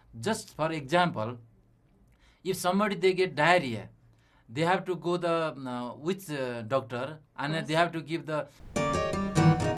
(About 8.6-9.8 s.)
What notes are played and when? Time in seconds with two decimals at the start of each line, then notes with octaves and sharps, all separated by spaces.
8.76 D3 A#3 C#4 D5
8.93 G4 C#5 D#5
9.13 G3
9.35 G2 A#2 D#3 E3 G4 F#5
9.60 A#2 C#3 D#4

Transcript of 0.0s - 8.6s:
Just for example if somebody they get diarrhea they have to go the uh, witch uh, doctor and uh, they have to give the